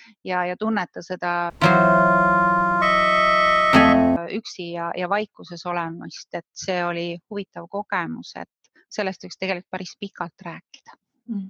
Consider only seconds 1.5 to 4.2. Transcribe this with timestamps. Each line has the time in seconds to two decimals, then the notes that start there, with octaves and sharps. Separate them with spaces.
1.61 E3 F#3 F4 C5
2.81 D#5 E5 C#6
3.73 F2 A3 G#5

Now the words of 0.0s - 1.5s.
ja, ja tunneta seda